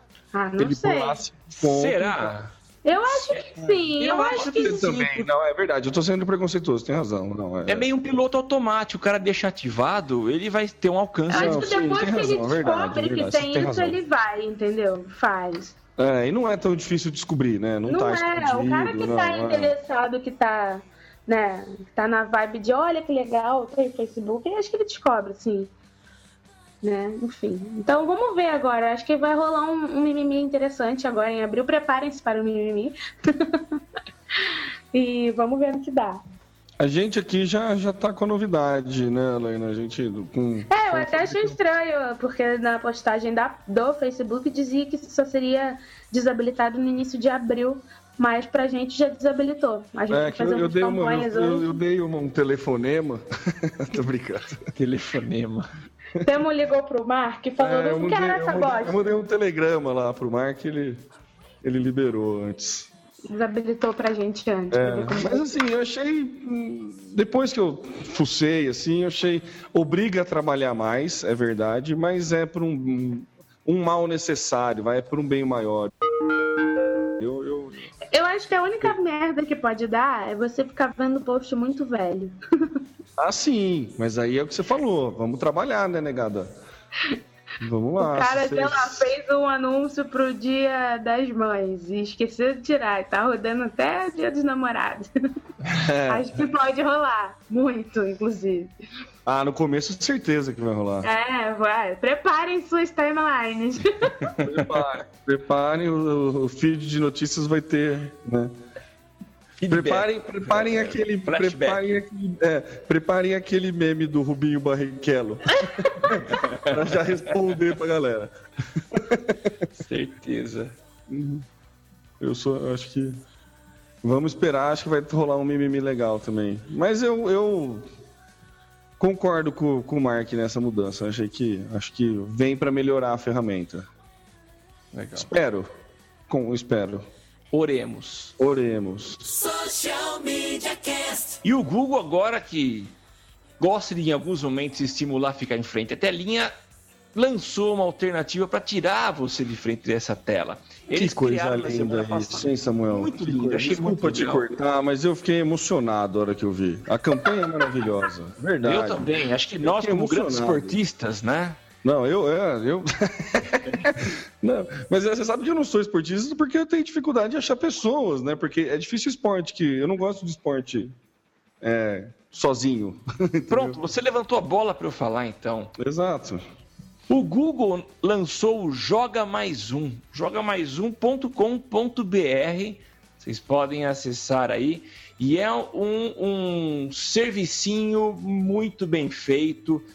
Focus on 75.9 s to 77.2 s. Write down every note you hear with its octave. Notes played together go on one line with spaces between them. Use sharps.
A#4 D#6
D#4
F6
A#4
D#4 G6
C5
D#4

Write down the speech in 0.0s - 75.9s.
Ah, não Ele sei. pulasse ponto, Será? Eu acho que sim, eu, Eu acho acho que que sim. Também, não, é verdade, eu tô sendo preconceituoso, tem razão. Não, é, É meio um piloto automático. O cara deixa ativado, ele vai ter um alcance. Acho Não, que sim, depois tem que razão, ele é verdade, descobre é verdade, que tem tem isso, razão. ele vai, entendeu? Faz. É, e não é tão difícil descobrir, né? Não, Não, tá é, escondido. o cara que não, tá é. interessado, que tá, né, que tá na vibe de olha que legal, tem Facebook, eu acho que ele descobre, sim. Né, enfim. Então vamos ver agora. Acho que vai rolar um, um mimimi interessante agora em abril. Preparem-se para o mimimi. e vamos ver no que dá. A gente aqui já, já tá com a novidade, né, Helena? A gente com. É, eu até achei estranho, porque na postagem da, do Facebook dizia que só seria desabilitado no início de abril, mas pra gente já desabilitou. A gente É, que fazer eu, eu dei uma, eu, hoje. eu dei uma- um telefonema. Tô brincando. Telefonema. Temo ligou pro Mark e falou, É, eu, não eu, essa mandei, eu bosta. mandei um telegrama lá pro Mark ele, ele liberou antes. Desabilitou pra gente antes. É, mas assim, eu achei. Depois que eu fucei, assim, eu achei. Obriga a trabalhar mais, é verdade, mas é por um, um mal necessário, vai, é por um bem maior.